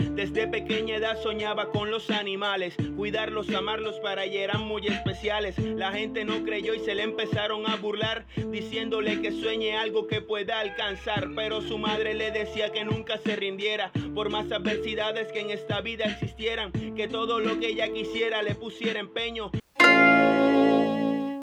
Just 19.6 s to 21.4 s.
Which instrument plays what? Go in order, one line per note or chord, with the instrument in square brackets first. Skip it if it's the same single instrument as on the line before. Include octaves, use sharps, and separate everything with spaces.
[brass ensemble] A1 [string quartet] C#4 [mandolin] F4 F5